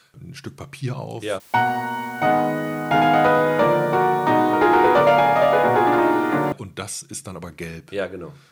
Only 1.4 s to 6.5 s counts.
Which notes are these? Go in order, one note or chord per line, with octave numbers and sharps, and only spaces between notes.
B2 A#3 F#5 A#5
D#3 G#3 B3 D#5 F#5
D#3 G#3 B3 F5 G#5
F5 G#5
D#5 F#5
B4 D#5
D3 F3 A#3 A#4 D5
F#4 A#4
B2 G#3 B3 D#4 F#4
A#4
F4 G#4
F#4 A#4
G#4 B4
D3 F#3 B3 A#4 D5
D5 F5
F5 G#5
D#5
D5 F5
G#4 B4
B2 A#3 F#4 A#4
F4 G#4
D4
F4
D#4
D3 F#3 A#3 D4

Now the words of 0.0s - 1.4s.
ein Stück Papier auf Ja.